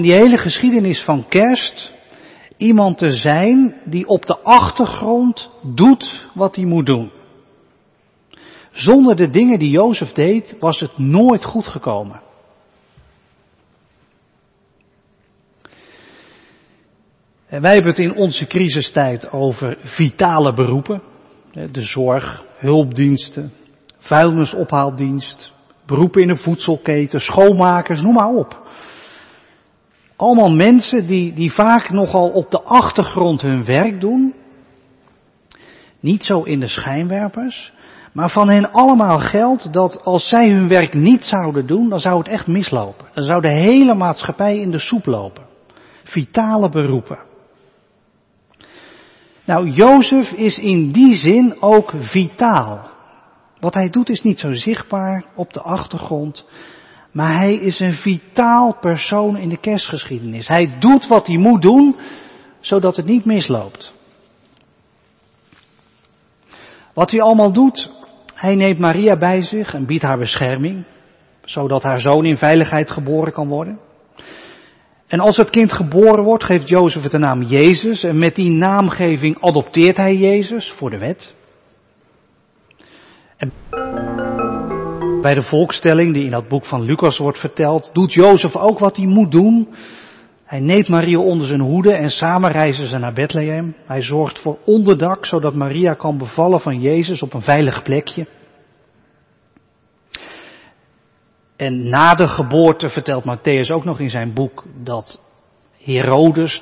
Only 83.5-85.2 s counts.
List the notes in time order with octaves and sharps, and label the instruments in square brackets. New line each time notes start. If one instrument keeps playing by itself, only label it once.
[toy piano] A#4
[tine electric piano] C4 [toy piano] C5
[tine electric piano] A#2 [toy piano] D5
[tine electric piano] A#2
[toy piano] C5
[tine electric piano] C4
[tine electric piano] A3 [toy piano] A#4
[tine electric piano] E3
[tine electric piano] E3 [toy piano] G4
[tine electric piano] E3
[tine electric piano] E3 [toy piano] F4